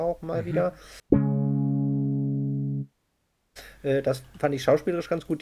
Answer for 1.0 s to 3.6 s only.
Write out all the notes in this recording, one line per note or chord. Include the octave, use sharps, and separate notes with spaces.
C#3 G#3 C#4